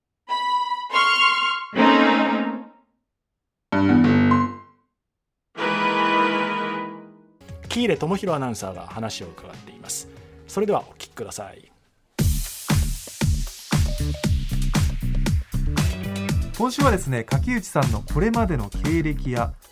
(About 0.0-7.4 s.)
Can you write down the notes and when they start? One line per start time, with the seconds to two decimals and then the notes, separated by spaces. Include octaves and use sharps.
0.29 B5
0.91 C6 C#6 F6
1.75 A3 A#3 C4 C#4 D#4
3.72 G2
3.89 E2
4.04 G1
4.31 C6
5.57 D#3 E3 G#3 A#3 A#4 B4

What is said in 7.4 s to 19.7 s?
喜入智弘アナウンサーが話を伺っています。それではお聞きください。今週はですね柿内さんのこれまでの経歴や